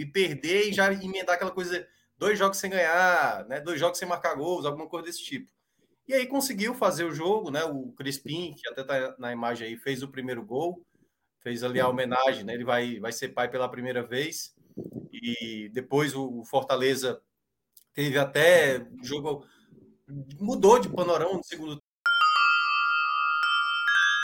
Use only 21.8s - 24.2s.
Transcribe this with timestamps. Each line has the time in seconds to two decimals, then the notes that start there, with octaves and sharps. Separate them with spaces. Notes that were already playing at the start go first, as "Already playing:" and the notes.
22.06 F6
22.21 D#6
22.36 D6
23.43 F6
23.88 G#6
23.95 G6
24.03 G#6